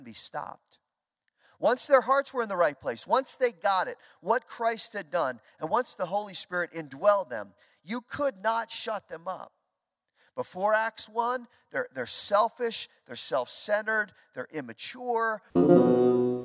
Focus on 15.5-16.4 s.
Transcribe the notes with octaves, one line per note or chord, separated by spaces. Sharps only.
F2
D3
F3
B2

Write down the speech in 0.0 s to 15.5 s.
be stopped. Once their hearts were in the right place, once they got it, what Christ had done, and once the Holy Spirit indwelled them, you could not shut them up. Before Acts 1, they're, they're selfish, they're self centered, they're immature,